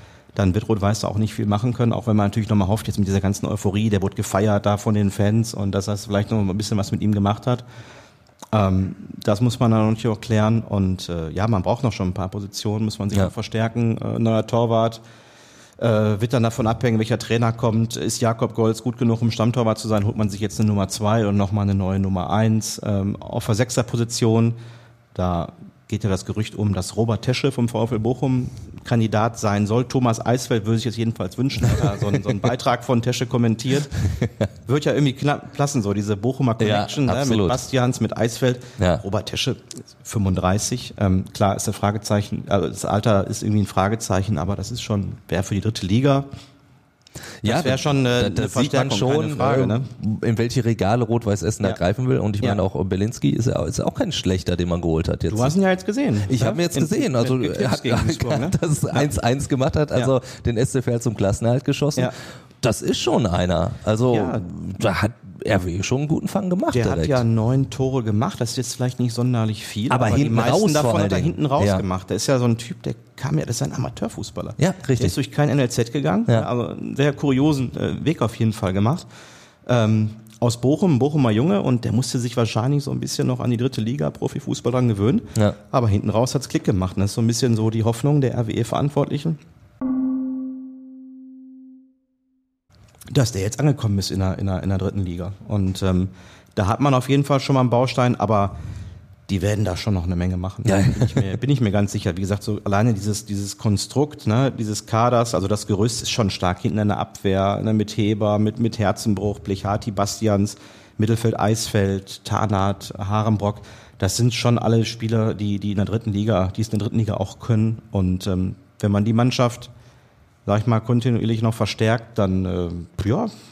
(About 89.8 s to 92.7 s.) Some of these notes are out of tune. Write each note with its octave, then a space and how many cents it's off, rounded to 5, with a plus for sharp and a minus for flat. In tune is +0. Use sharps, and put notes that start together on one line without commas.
C4 -5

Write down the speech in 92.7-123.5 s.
dass der jetzt angekommen ist in der, in der, in der dritten Liga. Und ähm, da hat man auf jeden Fall schon mal einen Baustein, aber die werden da schon noch eine Menge machen. Ja. Bin, ich mir, bin ich mir ganz sicher. Wie gesagt, so alleine dieses, dieses Konstrukt, ne, dieses Kaders, also das Gerüst ist schon stark hinten in der Abwehr, ne, mit Heber, mit, mit Herzenbruch, Blechati, Bastians, Mittelfeld, Eisfeld, Tarnath, Harenbrock. Das sind schon alle Spieler, die, die in der dritten Liga, die es in der dritten Liga auch können. Und ähm, wenn man die Mannschaft, sag ich mal, kontinuierlich noch verstärkt, dann äh, ja,